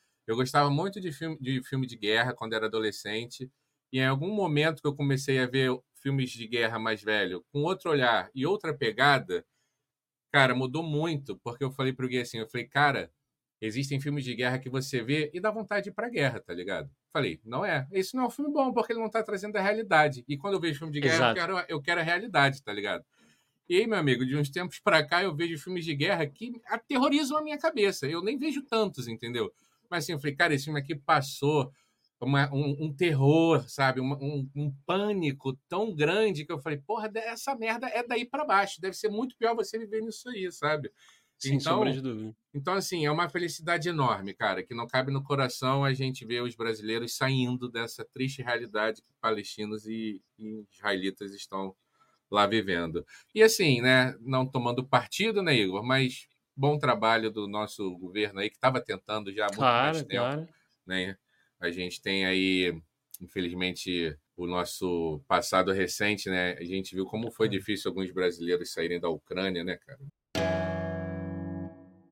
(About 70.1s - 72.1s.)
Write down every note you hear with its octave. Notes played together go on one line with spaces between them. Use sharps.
F#2 E3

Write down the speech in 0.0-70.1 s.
Eu gostava muito de filme, de filme de guerra quando era adolescente. E em algum momento que eu comecei a ver filmes de guerra mais velho, com outro olhar e outra pegada, cara, mudou muito, porque eu falei pro Gui assim, eu falei, cara, existem filmes de guerra que você vê e dá vontade de ir pra guerra, tá ligado? Falei, não é. Esse não é um filme bom, porque ele não tá trazendo a realidade. E quando eu vejo filme de guerra, eu quero, eu quero a realidade, tá ligado? E aí, meu amigo, de uns tempos para cá eu vejo filmes de guerra que aterrorizam a minha cabeça. Eu nem vejo tantos, entendeu? Mas assim, eu falei, cara, esse filme aqui passou uma, um, um, terror, sabe? Um, um, um, pânico tão grande que eu falei, porra, essa merda é daí para baixo. Deve ser muito pior você viver nisso aí, sabe? Sim, então, de dúvida. Então, assim, é uma felicidade enorme, cara, que não cabe no coração a gente ver os brasileiros saindo dessa triste realidade que palestinos e, e israelitas estão lá vivendo. E assim, né, não tomando partido, né, Igor, mas bom trabalho do nosso governo aí que estava tentando já há muito claro, mais tempo, claro. né? A gente tem aí, infelizmente, o nosso passado recente, né? A gente viu como foi difícil alguns brasileiros saírem da Ucrânia, né, cara?